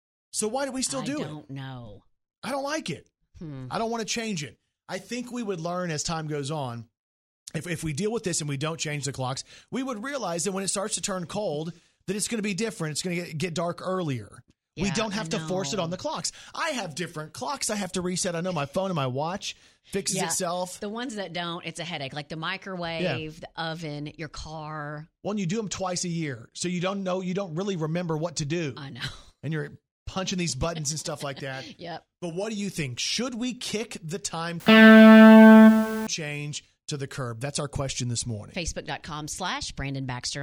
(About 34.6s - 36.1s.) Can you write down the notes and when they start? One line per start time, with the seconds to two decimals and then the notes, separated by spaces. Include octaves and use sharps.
34.68 A3